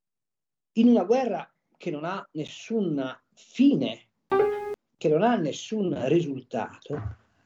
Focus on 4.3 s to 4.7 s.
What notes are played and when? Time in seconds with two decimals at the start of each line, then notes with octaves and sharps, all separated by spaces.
4.32 G4
4.39 G#4